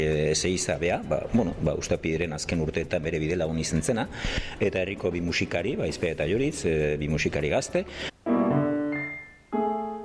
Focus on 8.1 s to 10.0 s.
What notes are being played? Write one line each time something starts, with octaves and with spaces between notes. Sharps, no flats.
B2 G3 A#3 E4
D3
A6 C7
A3 G#4